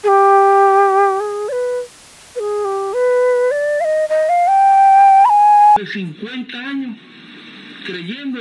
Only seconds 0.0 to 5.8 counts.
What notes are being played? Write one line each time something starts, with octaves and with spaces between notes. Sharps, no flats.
G#4
G4
G#4
D5
B4
B4
G#4
G4
B4
D5
F5
D#5
D#5
F5
G5
B5
G#5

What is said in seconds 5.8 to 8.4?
de 50 años creyendo